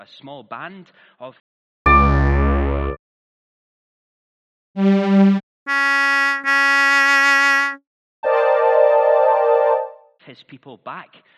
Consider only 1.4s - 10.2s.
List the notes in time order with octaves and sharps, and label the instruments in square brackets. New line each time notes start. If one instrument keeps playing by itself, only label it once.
[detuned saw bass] C#2 [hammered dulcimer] D5
[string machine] G3
[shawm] C#4
C#4
[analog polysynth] A#4 C5 D5 D#5 G5 A5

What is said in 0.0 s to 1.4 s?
a small band of